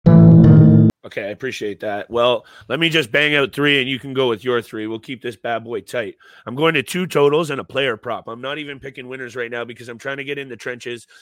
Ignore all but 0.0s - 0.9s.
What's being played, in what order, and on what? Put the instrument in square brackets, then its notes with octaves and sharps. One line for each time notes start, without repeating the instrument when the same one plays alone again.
[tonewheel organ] A2 [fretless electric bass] E3
[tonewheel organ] A2
[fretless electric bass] D#3
[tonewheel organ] A2